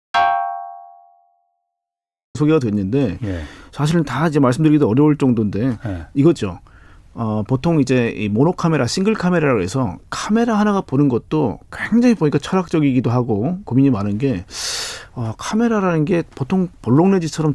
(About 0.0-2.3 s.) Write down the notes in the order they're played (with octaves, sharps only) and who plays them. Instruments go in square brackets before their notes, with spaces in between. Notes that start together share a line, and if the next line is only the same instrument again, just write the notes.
[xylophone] F5 G5 A#5 C#6 E6 G6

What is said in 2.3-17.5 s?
소개가 됐는데 예. 사실은 다 이제 말씀드리기도 어려울 정도인데 예. 이거죠. 어, 보통 이제 이 모노 카메라, 싱글 카메라로 해서 카메라 하나가 보는 것도 굉장히 보니까 철학적이기도 하고 고민이 많은 게 어, 카메라라는 게 보통 볼록내지처럼